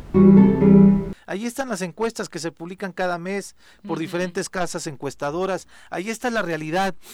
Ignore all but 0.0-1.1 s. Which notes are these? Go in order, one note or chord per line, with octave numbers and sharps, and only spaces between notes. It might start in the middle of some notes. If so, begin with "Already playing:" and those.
E3 G3 F#4
C3 A4
E3 G3 G#4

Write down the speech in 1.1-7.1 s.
Ahí están las encuestas que se publican cada mes por diferentes casas encuestadoras. Ahí está la realidad.